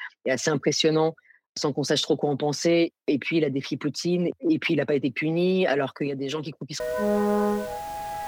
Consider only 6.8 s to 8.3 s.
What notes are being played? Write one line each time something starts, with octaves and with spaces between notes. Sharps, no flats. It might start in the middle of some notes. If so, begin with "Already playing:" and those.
Already playing: B4 D#5
G#3
E5 G#5